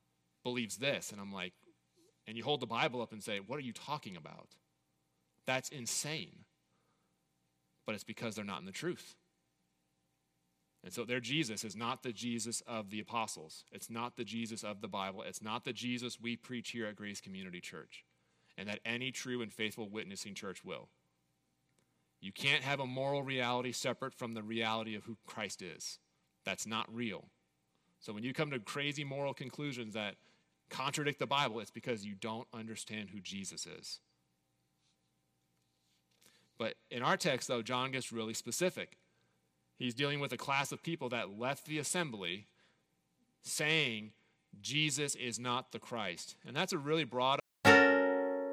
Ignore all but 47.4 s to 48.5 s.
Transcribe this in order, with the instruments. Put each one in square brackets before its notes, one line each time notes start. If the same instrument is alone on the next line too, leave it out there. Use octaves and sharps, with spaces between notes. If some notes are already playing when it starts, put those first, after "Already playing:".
[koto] C#4 F#4 A4 A#4